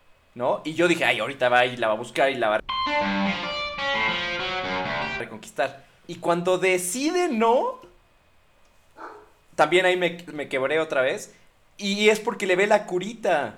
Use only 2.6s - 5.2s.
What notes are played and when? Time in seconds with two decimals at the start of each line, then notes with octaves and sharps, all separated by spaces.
2.70 C6
2.87 D4
3.01 G2
3.26 F3
3.43 D5
3.79 C#4
3.94 A2
4.09 F3
4.39 F#3
4.64 F#2
4.85 D2
5.01 G4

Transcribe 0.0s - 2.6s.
¿No? Y yo dije, ay, ahorita va y la va a buscar y la va a